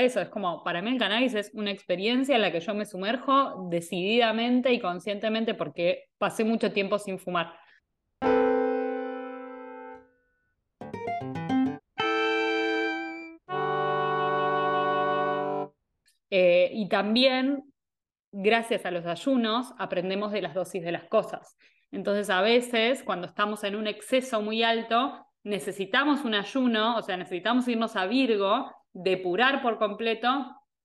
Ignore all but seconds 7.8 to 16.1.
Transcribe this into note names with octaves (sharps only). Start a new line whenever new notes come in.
C4 A4 B4
D2
A#4
F5
C3
E3
C4
D3
E4 A4 G5 D7
D3 G3 F#4